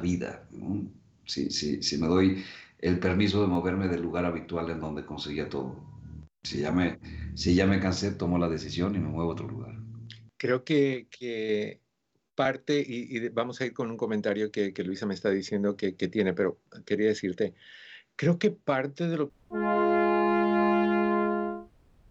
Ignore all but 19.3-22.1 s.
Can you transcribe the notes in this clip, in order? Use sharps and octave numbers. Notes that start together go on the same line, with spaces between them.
G#3 F4